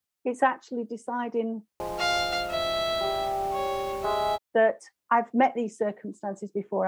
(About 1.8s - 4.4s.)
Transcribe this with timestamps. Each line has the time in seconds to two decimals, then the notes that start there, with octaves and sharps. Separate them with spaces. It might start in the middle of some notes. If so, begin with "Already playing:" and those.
Already playing: F3 G#3
1.98 F5
2.50 E5
3.01 G3
3.53 C#5
4.04 G#3 E5